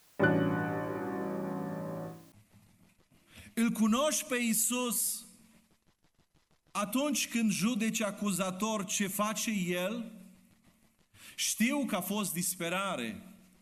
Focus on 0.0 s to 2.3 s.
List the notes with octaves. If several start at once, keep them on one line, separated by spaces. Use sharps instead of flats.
A1 G2 B2 C#4 D4 F#6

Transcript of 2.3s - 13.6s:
Îl cunoști pe Isus atunci când judeci acuzator ce face El? Știu că a fost disperare